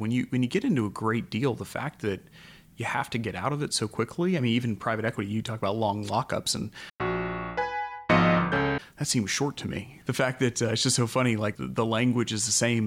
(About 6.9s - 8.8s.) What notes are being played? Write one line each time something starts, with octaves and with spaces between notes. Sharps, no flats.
A#1 F#4
B4 G#5
G#1 G#2 F3 B3 D#5 C#7
G1
C#2 C#4 A4 G6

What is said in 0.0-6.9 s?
When you when you get into a great deal, the fact that you have to get out of it so quickly. I mean, even private equity, you talk about long lockups, and